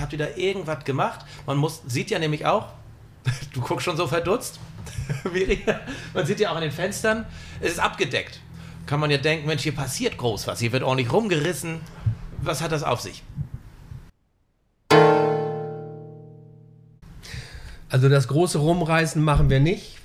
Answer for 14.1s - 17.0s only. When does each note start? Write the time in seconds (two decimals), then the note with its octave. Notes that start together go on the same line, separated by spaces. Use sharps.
14.90 A#2 D#3 A3 F4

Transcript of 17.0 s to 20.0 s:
Also das große Rumreißen machen wir nicht.